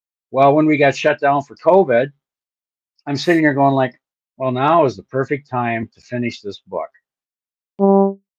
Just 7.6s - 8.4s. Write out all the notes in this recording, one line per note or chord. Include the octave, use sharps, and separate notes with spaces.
G3